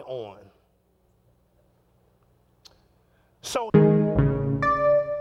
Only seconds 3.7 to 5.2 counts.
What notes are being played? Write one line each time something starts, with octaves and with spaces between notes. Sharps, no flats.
D#3 G#3
A1 C#3
D5